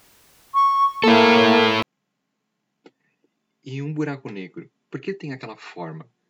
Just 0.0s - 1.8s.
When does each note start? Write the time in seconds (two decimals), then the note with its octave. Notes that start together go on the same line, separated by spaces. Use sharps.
0.54 C#6
1.04 A#3 E4 A4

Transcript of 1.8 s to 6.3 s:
E um buraco negro, por que tem aquela forma?